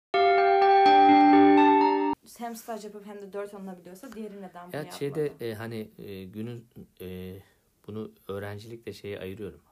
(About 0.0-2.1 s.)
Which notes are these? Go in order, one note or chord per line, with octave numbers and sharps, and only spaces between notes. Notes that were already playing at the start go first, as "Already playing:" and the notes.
G4 F5
G4 G5
G4 G5
D4 G5
D4
G5
G4
G4 A5
D4 A#5